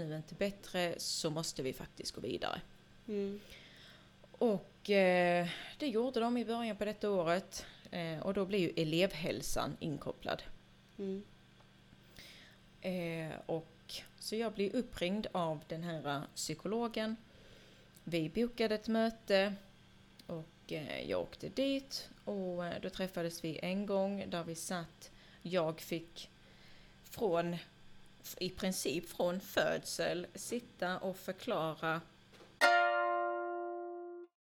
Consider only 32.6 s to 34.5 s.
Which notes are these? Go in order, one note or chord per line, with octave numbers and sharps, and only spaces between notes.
F4 D5 F5 A#5